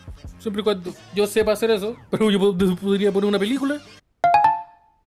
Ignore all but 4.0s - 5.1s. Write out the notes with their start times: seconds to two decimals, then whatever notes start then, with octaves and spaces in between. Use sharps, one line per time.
4.24 F5
4.34 G#5
4.44 A5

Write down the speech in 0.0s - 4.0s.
Siempre y cuando yo sepa hacer eso, pero yo pod- podría poner una película,